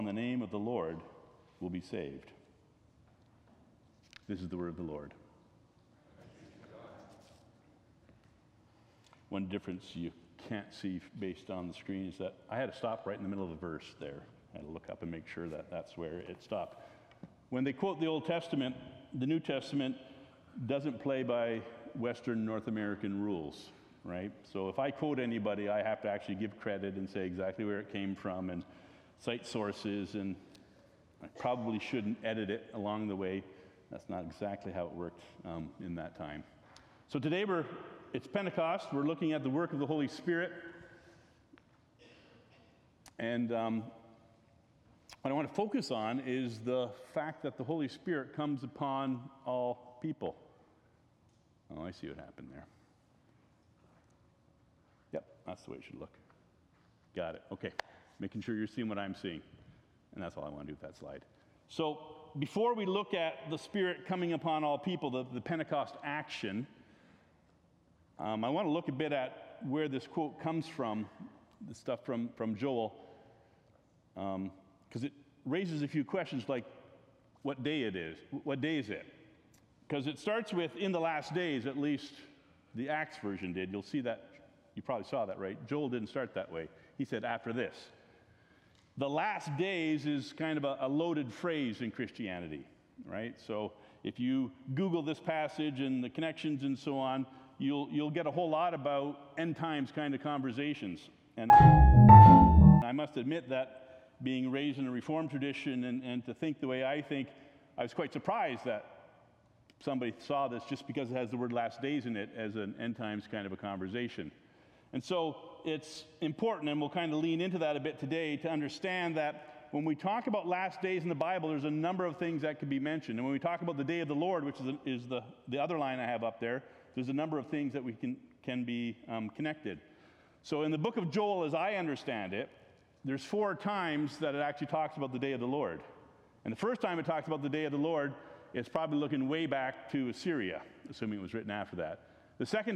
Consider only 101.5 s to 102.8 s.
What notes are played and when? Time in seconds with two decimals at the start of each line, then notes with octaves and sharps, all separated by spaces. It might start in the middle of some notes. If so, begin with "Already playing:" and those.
Already playing: G#5
101.60 C3 D#3
101.77 C2
101.93 B2 G#3
102.08 G#2 A5
102.26 F3 A3 C#4
102.41 D#2
102.58 D#3 G3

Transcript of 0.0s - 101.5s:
the name of the Lord will be saved. This is the word of the Lord. One difference you can't see based on the screen is that I had to stop right in the middle of the verse there. I had to look up and make sure that that's where it stopped. When they quote the Old Testament, the New Testament doesn't play by Western North American rules, right? So if I quote anybody, I have to actually give credit and say exactly where it came from and cite sources, and I probably shouldn't edit it along the way that's not exactly how it worked um, in that time. So today we're, it's Pentecost. We're looking at the work of the Holy Spirit. And um, what I want to focus on is the fact that the Holy Spirit comes upon all people. Oh, I see what happened there. Yep, that's the way it should look. Got it. Okay. Making sure you're seeing what I'm seeing. And that's all I want to do with that slide. So, before we look at the Spirit coming upon all people, the, the Pentecost action, um, I want to look a bit at where this quote comes from, the stuff from, from Joel, because it raises a few questions like what day it is. What day is it? Because it starts with in the last days, at least the Acts version did. You'll see that, you probably saw that, right? Joel didn't start that way. He said after this. The last days is kind of a, a loaded phrase in Christianity, right? So if you Google this passage and the connections and so on, you'll, you'll get a whole lot about end times kind of conversations. And